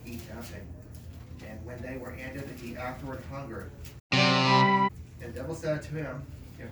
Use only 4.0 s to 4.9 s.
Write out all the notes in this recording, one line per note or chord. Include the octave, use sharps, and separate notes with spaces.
C3 F#3 D5
G3 B5